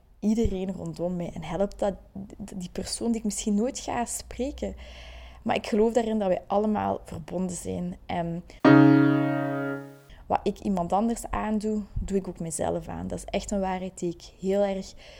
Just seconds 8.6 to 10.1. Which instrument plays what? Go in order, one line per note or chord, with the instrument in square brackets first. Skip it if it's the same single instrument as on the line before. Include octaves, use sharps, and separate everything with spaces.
[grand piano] C#3 D#4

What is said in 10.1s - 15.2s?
wat ik iemand anders aandoe, doe ik ook mezelf aan. Dat is echt een waarheid die ik heel erg